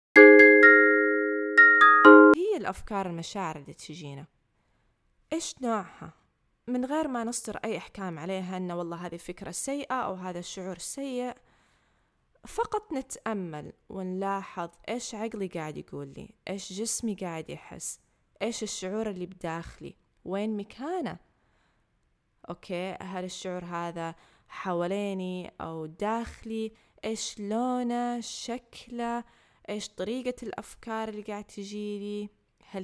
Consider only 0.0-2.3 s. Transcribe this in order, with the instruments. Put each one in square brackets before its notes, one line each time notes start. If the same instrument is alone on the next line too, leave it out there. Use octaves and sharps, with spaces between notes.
[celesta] D#4 G#4 C5 G#6 C7
G#6 C7
F6 A#6
F6 A#6
D#6 G#6
D#4 G#4 C5 C6 F6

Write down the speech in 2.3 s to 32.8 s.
هي الأفكار المشاعر اللي تجينا. إيش نوعها؟ من غير ما نصدر أي إحكام عليها إن والله هذه فكرة سيئة أو هذا الشعور سيء فقط نتأمل ونلاحظ إيش عقلي قاعد يقول لي إيش جسمي قاعد يحس إيش الشعور اللي بداخلي وين مكانه؟ أوكي هل الشعور هذا حواليني أو داخلي إيش لونه شكله إيش طريقة الأفكار اللي قاعد تجيلي هل